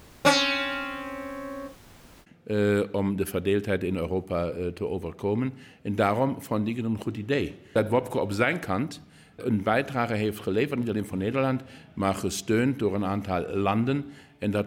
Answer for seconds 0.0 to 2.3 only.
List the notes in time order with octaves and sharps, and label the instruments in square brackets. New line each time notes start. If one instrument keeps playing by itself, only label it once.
[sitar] C4 C#4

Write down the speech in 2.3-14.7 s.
eh, om de verdeeldheid in Europa eh, te overkomen. En daarom vond ik het een goed idee. Dat Wopke op zijn kant een bijdrage heeft geleverd, niet alleen voor Nederland, maar gesteund door een aantal landen. En dat